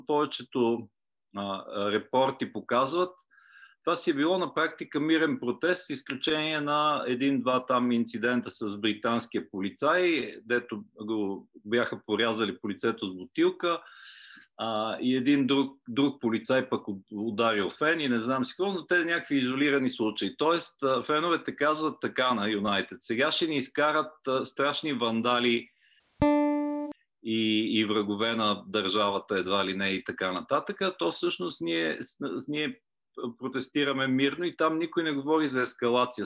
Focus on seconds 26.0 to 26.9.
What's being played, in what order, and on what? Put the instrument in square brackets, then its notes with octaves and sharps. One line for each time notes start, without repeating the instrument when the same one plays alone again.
[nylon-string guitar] D4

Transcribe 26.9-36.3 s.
и, и врагове на държавата, едва ли не и така нататък. То всъщност ние, ние протестираме мирно и там никой не говори за ескалация.